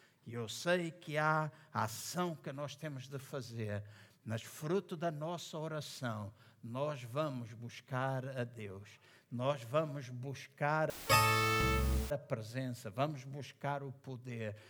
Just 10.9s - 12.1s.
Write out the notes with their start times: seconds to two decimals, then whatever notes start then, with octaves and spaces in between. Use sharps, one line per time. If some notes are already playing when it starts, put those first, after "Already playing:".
11.10 A2 A4 C#5 D#5 A5
11.60 C2